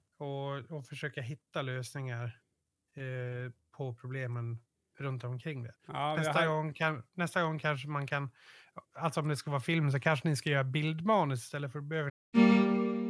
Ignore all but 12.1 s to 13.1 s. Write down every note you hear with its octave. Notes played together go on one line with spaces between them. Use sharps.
G3 A#3